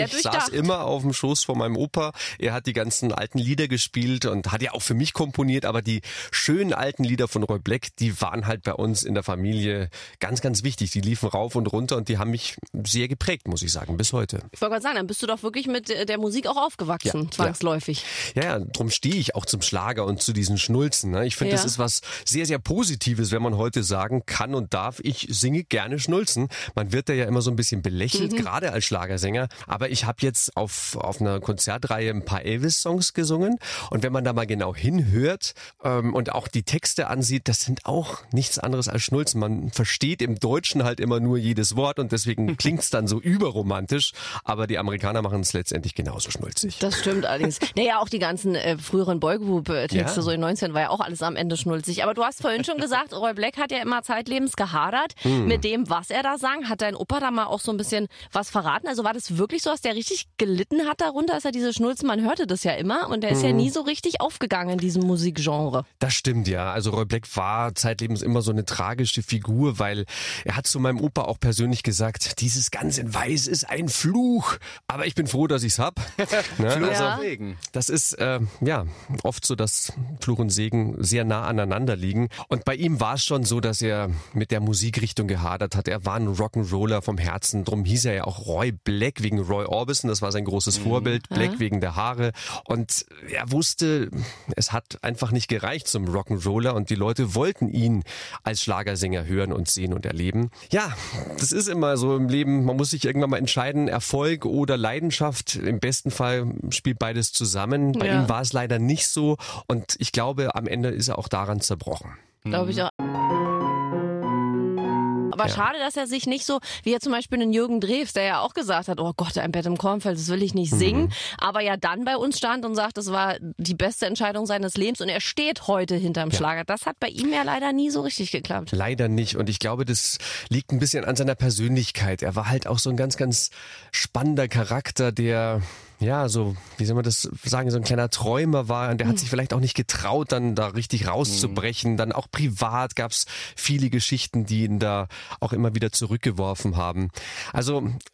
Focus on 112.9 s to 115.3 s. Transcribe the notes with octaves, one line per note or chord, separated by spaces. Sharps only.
C#3 G#5
A#5
F3 B5
C#6
C#3 B5
F3
B2 B5
F#3
G#5
B2 A#5
F#3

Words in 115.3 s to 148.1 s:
Aber ja. schade, dass er sich nicht so, wie er zum Beispiel einen Jürgen Drews, der ja auch gesagt hat, oh Gott, ein Bett im Kornfeld, das will ich nicht singen. Mhm. Aber ja dann bei uns stand und sagt, das war die beste Entscheidung seines Lebens und er steht heute hinterm ja. Schlager. Das hat bei ihm ja leider nie so richtig geklappt. Leider nicht. Und ich glaube, das liegt ein bisschen an seiner Persönlichkeit. Er war halt auch so ein ganz, ganz spannender Charakter, der ja, so, wie soll man das sagen, so ein kleiner Träumer war und der hat hm. sich vielleicht auch nicht getraut, dann da richtig rauszubrechen. Dann auch privat gab's viele Geschichten, die ihn da auch immer wieder zurückgeworfen haben. Also